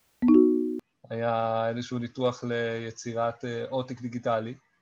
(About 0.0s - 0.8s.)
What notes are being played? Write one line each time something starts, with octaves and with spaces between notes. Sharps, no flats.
B3
D#4
F#4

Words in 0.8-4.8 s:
היה איזשהו ניתוח ליצירת עותק דיגיטלי.